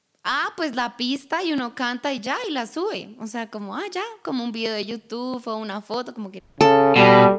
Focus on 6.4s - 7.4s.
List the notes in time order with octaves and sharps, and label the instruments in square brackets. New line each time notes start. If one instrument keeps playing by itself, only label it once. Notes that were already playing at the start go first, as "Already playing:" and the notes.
[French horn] C#3 [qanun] A4
[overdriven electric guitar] B2 [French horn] G3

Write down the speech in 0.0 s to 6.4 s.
ah, pues la pista y uno canta y ya, y la sube. O sea, como, ah, ya, como un video de YouTube o una foto, como que